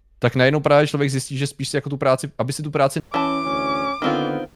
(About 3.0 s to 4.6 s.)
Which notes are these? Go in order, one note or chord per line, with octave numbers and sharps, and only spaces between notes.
E3 C#4 A5 D6
D2 C#4
D3 D#3 B3 C4 F4